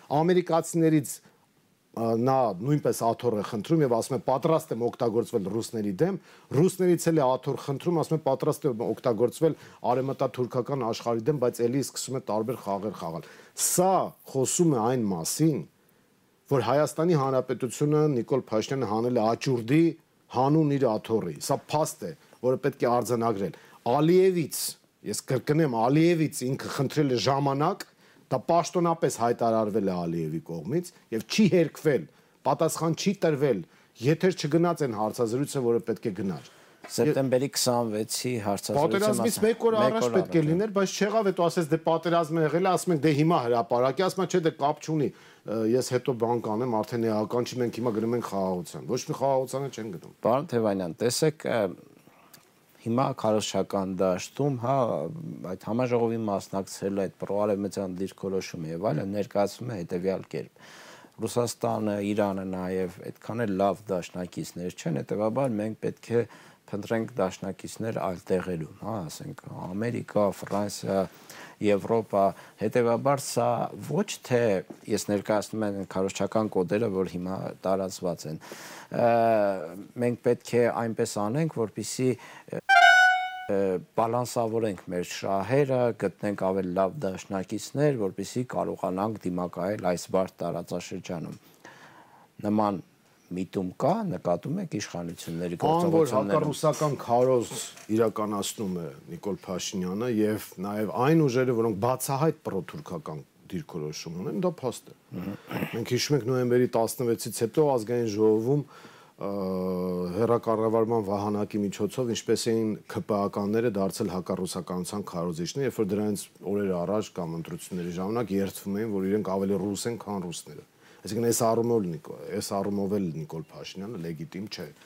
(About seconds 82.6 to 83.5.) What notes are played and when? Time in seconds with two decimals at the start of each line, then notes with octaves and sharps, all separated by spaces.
82.69 G5
82.75 F5
82.81 F#5